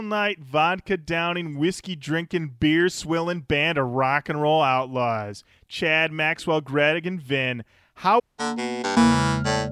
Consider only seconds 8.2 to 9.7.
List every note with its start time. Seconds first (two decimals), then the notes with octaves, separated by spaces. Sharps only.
8.40 D3 A#3
8.57 B2
8.84 G2
8.97 E2 C#3 E3 A#3
9.11 C#3 G#3 A#3 F6
9.45 A2 D5 A5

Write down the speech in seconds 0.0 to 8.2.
night vodka downing, whiskey drinking, beer swilling band of rock and roll outlaws. Chad, Maxwell, Greg, and Vin. How